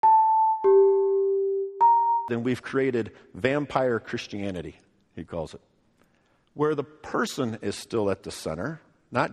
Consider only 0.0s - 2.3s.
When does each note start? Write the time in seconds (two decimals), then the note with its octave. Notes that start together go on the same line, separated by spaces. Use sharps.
0.03 A5
0.64 G4
1.81 A#5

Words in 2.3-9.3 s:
then we've created vampire Christianity, he calls it, where the person is still at the center, not